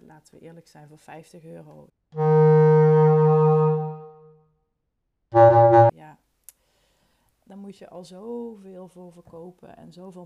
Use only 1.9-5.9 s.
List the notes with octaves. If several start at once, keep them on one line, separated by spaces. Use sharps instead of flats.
D#3
A#2
A#2
A#2